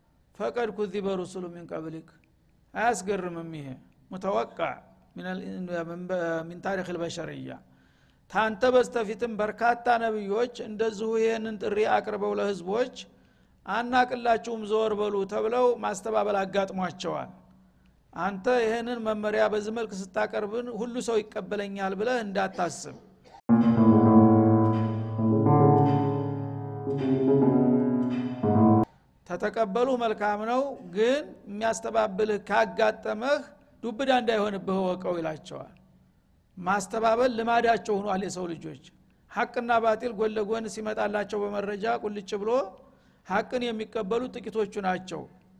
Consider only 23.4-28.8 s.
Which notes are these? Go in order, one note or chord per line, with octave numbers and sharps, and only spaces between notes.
A#2
A#2
A2
G#2
A2
A2
C#3
D3
C#3
C#3
C3
C3
C#3
B2
G#2
A2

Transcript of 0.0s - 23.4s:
ፈቀድ ኩዚበ ሩሱሉ ሚን ቀብሊክ። አያስገርምም ይሄ። ሙተወቃ ሚን ታሪክ ልበሸርያ። ታንተ በስተፊትም በርካታ ነቢዮች እንደዚሁ ይህንን ጥሪ አቅርበው ለህዝቦች አናቅላችሁም ዘወር በሉ ተብለው ማስተባበል አጋጥሟቸዋል አንተ ይህንን መመሪያ በዚህ መልክ ስታቀርብን ሁሉ ሰው ይቀበለኛል ብለህ እንዳታስብ።